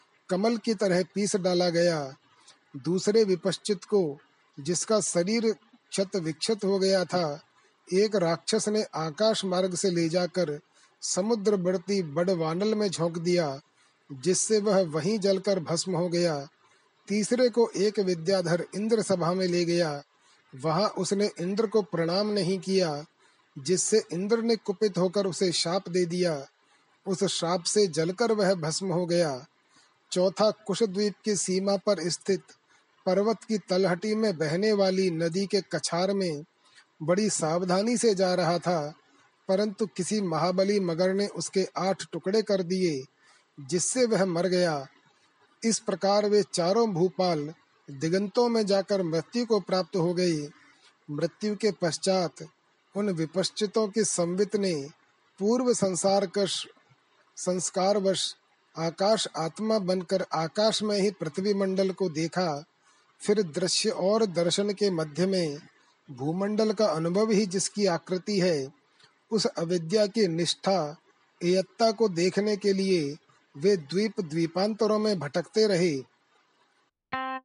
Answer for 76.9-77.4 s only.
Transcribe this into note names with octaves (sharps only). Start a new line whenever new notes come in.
C4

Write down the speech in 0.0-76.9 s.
कमल की तरह पीस डाला गया। दूसरे विपश्चित को, जिसका शरीर क्षत विक्षत हो गया था, एक राक्षस ने आकाश मार्ग से ले जाकर समुद्र बढ़ती बड़ वानल में झोंक दिया, जिससे वह वहीं जलकर भस्म हो गया। तीसरे को एक विद्याधर इंद्र सभा में ले गया। वहाँ उसने इंद्र को प्रणाम नहीं किया। जिससे इंद्र ने कुपित होकर उसे शाप दे दिया, उस श्राप से जलकर वह भस्म हो गया। चौथा कुशद्वीप की सीमा पर स्थित पर्वत की तलहटी में बहने वाली नदी के कछार में बड़ी सावधानी से जा रहा था, परंतु किसी महाबली मगर ने उसके आठ टुकड़े कर दिए, जिससे वह मर गया। इस प्रकार वे चारों भूपाल दिगंतों में जाकर मृत्यु को प्राप्त हो गए मृत्यु के पश्चात उन विपश्चितों की संवित ने पूर्व संसार कश संस्कारवश आकाश आत्मा बनकर आकाश में ही पृथ्वी मंडल को देखा, फिर दृश्य और दर्शन के मध्य में भूमंडल का अनुभव ही जिसकी आकृति है, उस अविद्या की निष्ठा, एयत्ता को देखने के लिए वे द्वीप द्वीपांतरों में भटकते रहे।